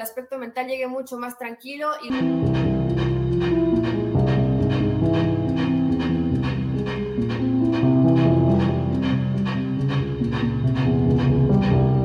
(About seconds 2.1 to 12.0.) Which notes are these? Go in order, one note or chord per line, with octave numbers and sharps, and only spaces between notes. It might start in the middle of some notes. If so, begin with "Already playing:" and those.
Already playing: C4
E3
C2
C2
F4
F4
F3
E4
A#2
G#3
C2
C3
G#2
G#2
E3
E3
C4
C4
E2
E3
C2
G3
G#3
G#3
A#2
C4
E4
C3
E3
F2
G3
G3
C4
C3
G3
C3
C#3
C#2
A#2
A#2
C3
E2
C#2
C#2
G3
C2